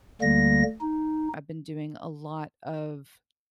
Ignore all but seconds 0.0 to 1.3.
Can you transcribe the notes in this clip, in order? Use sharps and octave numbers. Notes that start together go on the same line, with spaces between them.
D2 D3 G3 A#3 A#6
D#4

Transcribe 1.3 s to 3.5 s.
I've been doing a lot of